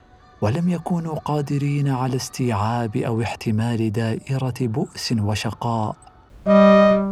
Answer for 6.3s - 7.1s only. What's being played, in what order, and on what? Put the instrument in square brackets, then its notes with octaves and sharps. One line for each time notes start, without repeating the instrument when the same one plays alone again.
[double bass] G3 [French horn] D#5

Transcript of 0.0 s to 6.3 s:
ولم يكونوا قادرين على استيعاب أو احتمال دائرة بؤس وشقاء